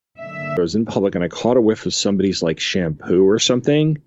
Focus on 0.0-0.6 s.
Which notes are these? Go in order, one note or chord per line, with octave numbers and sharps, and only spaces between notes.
G2 D3 F#3 A#3 E5